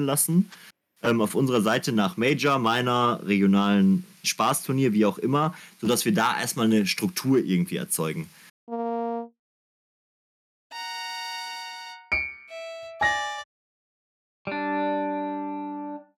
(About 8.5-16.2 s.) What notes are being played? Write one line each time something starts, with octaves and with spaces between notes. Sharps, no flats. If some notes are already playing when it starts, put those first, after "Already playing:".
A#3
F#5 A#5
C#7 D7
E5
D5 G#5 A#6
G3 D4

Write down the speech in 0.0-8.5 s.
lassen, ähm, auf unserer Seite nach Major, meiner regionalen Spaßturnier, wie auch immer, sodass wir da erstmal eine Struktur irgendwie erzeugen.